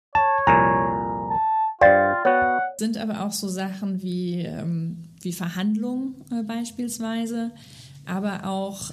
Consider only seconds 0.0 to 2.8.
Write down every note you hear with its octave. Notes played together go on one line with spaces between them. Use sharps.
C#5 A5
C2 F2 A#2 G#5 A#5
A5
G2 F4 C5 D5 F5 G5 A6
B3 F#4 C#5 F#5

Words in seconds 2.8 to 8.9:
sind aber auch so Sachen wie, ähm, wie Verhandlungen äh, beispielsweise, aber auch